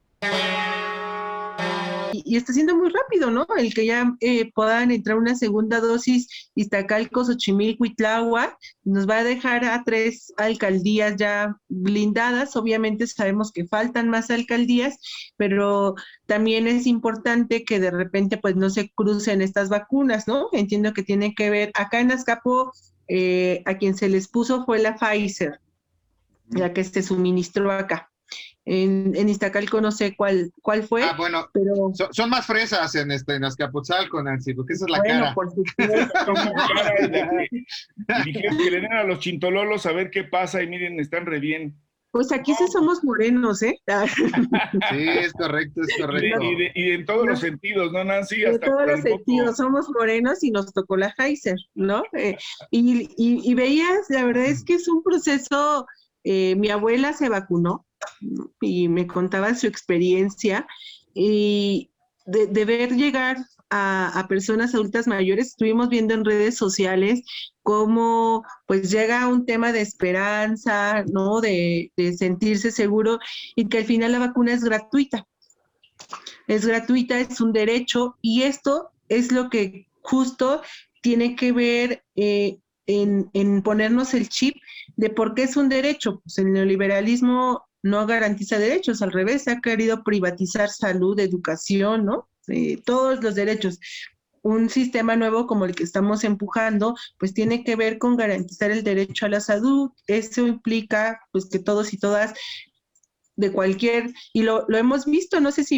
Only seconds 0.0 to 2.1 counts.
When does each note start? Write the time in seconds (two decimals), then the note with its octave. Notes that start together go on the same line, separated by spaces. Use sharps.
0.22 G3
0.32 F#3 G#3
1.58 F3 G3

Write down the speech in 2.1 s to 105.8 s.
y, está siendo muy rápido, ¿no? El que ya eh, puedan entrar una segunda dosis, Iztacalco, Xochimilco y nos va a dejar a tres alcaldías ya blindadas. Obviamente sabemos que faltan más alcaldías, pero también es importante que de repente pues no se crucen estas vacunas, ¿no? Entiendo que tiene que ver, acá en Azcapo, eh, a quien se les puso fue la Pfizer, la que se suministró acá. En, en, Iztacalco no sé cuál, cuál fue. Ah, bueno, pero... son, son más fresas en, este, en Azcapotzalco, Nancy, porque esa es la bueno, cara. por supuesto. Dijeron que le den a los chintololos a ver qué pasa y miren, están re bien. Pues aquí sí somos morenos, ¿eh? Sí, es correcto, es correcto. y de- y en todos los sentidos, ¿no, Nancy? Hasta todos los sentidos, somos morenos y nos tocó la Pfizer, ¿no? Eh, y, y, y veías, la verdad es que es un proceso, eh, mi abuela se vacunó. Y me contaba su experiencia y de, ver llegar a, personas adultas mayores, estuvimos viendo en redes sociales cómo pues llega un tema de esperanza, ¿no? De, de sentirse seguro y que al final la vacuna es gratuita es gratuita, es un derecho y esto es lo que justo tiene que ver eh, en, en ponernos el chip de por qué es un derecho. Pues el neoliberalismo no garantiza derechos, al revés, ha querido privatizar salud, educación, ¿no? Eh, todos los derechos. Un sistema nuevo como el que estamos empujando, pues tiene que ver con garantizar el derecho a la salud. Eso implica, pues, que todos y todas de cualquier, y lo, lo hemos visto, no sé si